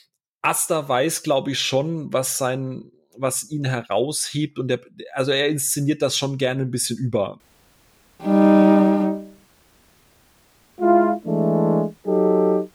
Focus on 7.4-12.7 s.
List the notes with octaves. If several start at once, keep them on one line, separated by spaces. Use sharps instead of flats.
G3 D#4
G#3 E4 F4
E3 G#3 A3 D4
F#3 D#4 G4 A4